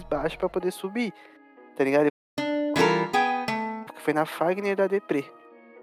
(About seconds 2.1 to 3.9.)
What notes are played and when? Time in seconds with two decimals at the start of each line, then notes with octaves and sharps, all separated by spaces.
2.38 D4
2.76 E3 G3 F4 A4 A#4
3.13 B3 G#4 G5
3.48 A3